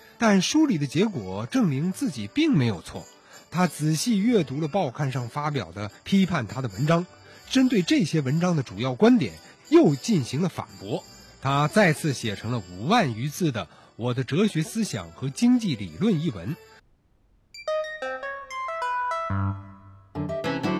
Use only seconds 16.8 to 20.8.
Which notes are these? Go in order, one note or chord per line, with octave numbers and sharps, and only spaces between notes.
D7
D#5
A#6
C4
C#5
C6
E5
B4
E5
G2
F#2 D3
G4 D#5 E5
C3 E3 C#4
D3 F#3 E4 F#4 C5